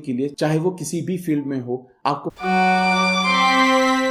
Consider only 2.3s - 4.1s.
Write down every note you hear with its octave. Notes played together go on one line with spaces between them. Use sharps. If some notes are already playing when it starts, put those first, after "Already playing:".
F#3 F#4 D6
C4 C6 B6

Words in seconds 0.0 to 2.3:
के लिए, चाहे वो किसी भी फ़ील्ड में हो, आपको